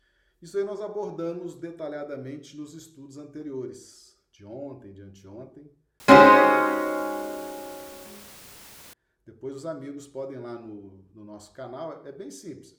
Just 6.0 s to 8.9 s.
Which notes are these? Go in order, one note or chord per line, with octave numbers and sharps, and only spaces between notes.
G#3 C#4 D#4 F#4 G4 C5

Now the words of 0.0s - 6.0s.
Isso aí nós abordamos detalhadamente nos estudos anteriores, de ontem, de anteontem.